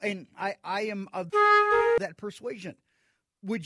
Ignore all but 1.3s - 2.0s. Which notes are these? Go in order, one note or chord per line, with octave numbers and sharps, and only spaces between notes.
G#4
A#4